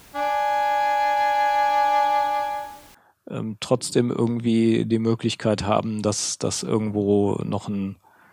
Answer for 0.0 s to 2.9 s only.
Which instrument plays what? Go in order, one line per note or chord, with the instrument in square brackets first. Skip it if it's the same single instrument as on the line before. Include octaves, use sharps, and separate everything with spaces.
[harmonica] D4 G#5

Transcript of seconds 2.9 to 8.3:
ähm, trotzdem irgendwie die Möglichkeit haben, dass, dass irgendwo noch ein